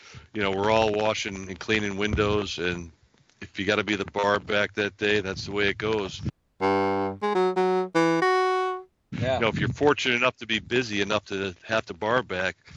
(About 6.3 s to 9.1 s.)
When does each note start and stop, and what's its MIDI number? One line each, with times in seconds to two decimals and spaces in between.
6.62 7.13 43
7.22 7.31 56
7.35 7.50 54
7.56 7.83 54
7.95 8.17 52
8.22 8.79 66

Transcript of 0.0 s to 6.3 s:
You know, we're all washing and cleaning windows, and if you got to be the bar back that day, that's the way it goes.